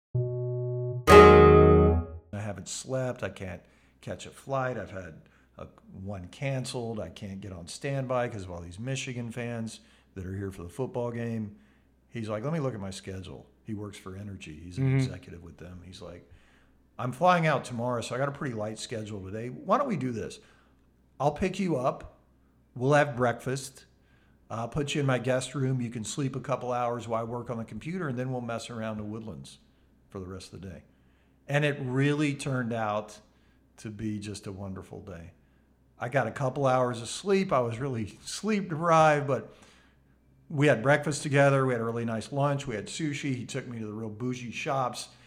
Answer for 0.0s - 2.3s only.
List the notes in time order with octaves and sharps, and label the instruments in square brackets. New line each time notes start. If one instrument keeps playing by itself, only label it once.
[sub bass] B2
[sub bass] E2 [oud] D#3 F#3 G#3